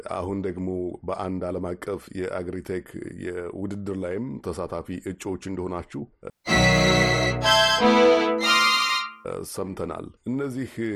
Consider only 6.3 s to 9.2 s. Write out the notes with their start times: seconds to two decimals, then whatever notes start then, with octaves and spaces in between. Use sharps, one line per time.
6.47 B1 D#3 F#3 E5 B6 C7
7.43 E5 A5 C6 G6 G#6
7.79 A3 B3 E4
8.42 C6 D6 D#6 F6 A#6 C7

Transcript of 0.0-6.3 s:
አሁን ደግሞ በአንድ ዓለም አቀፍ የ agritech የውድድር ላይም ተሳታፊ እጩዎች እንደሆናችሁ